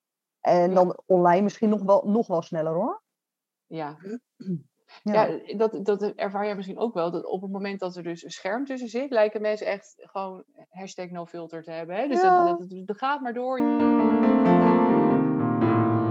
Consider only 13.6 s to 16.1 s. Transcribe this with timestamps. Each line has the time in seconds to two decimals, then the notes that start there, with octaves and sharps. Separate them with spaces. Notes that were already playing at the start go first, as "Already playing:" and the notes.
Already playing: A#3 D4
13.80 A#3 D4
13.99 A3
14.10 A#3
14.23 A3 C4
14.45 F3 A3
14.61 A#3
14.66 F3 A3
14.89 D#3 G3
15.10 C3 D#3
15.39 A#2
15.61 A2
15.67 A#2